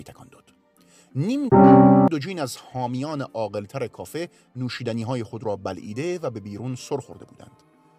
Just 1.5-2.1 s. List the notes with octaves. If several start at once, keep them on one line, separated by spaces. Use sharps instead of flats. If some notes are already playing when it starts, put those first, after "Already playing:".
C3 G3 C#4